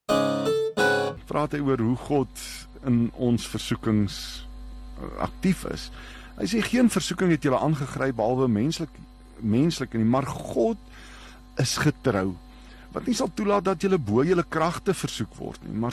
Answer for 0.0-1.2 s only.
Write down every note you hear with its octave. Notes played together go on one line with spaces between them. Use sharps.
G#2 C#3 G#3 D#5 D6
A4
G#2 C#3 C4 C#4 F#4 B4